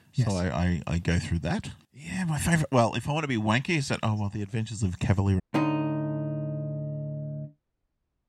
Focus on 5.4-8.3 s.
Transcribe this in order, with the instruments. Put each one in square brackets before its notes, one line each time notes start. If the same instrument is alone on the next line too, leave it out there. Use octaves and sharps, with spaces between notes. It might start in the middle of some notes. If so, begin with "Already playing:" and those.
[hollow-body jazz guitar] A2 D3 D#4